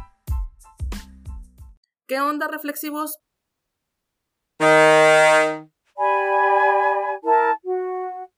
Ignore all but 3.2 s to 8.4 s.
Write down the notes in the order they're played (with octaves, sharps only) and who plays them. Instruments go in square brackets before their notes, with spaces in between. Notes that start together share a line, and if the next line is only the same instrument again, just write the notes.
[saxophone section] D#3
[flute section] G4 D5 G#5 B5
E4 A#4 A5
F#4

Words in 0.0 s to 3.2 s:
¿Qué onda reflexivos?